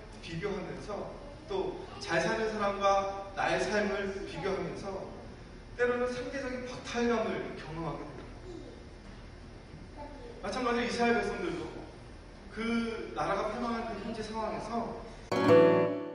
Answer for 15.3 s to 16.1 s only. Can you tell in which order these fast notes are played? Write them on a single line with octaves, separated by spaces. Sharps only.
F#3 C#4 A2 D4 E3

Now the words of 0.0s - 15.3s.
비교하면서 또 잘 사는 사람과 나의 삶을 비교하면서 때로는 상대적인 박탈감을 경험하게 됩니다. 마찬가지로 이스라엘 백성들도 그 나라가 패망한 그 현재 상황에서